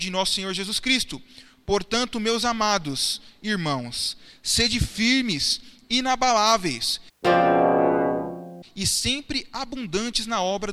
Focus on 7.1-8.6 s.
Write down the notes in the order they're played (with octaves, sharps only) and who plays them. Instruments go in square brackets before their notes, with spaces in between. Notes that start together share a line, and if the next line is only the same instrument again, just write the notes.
[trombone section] C#2 B2 [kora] F3 C4 D5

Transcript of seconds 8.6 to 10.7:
e sempre abundantes na obra